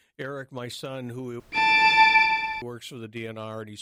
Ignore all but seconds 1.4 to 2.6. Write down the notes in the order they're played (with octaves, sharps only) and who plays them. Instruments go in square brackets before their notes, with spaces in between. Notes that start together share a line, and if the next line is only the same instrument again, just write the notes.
[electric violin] A5 D7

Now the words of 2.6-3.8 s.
works for the DNR and he's